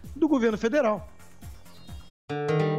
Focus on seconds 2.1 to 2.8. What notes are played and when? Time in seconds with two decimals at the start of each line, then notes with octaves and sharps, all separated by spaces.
2.29 D3
2.48 D#3
2.59 G3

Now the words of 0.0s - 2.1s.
do governo federal.